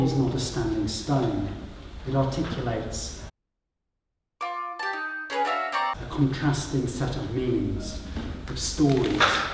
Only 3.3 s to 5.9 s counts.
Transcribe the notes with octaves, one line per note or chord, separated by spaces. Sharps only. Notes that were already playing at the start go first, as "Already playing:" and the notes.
F4 D6
G4 A5
D#4
C#4 G#4 A#4 B4
D4 F#4 E5 F5
C4 D5 A#5 C#6